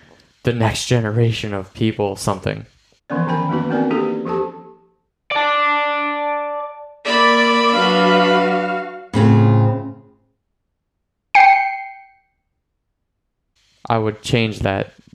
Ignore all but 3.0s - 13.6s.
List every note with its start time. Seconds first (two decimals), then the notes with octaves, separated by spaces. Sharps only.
3.10 E3 F3 B3 C#4 D5
3.27 D#3 C#4 G5 B5
3.49 A#3 B3 D#4 F#4 B4
3.70 B3 C4 D4 A#4 D5 G#5
3.90 A#3 C#4 D#4 G4 A4 B4
4.25 F3 G4 A4 A5
5.32 D5 A5
7.05 A#3 D5 E5 B5
7.73 F#3 D4 F#4 B4 F5
9.13 A2 C#3 C4 F4
11.35 G5 C7 C#7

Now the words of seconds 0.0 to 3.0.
the next generation of people something.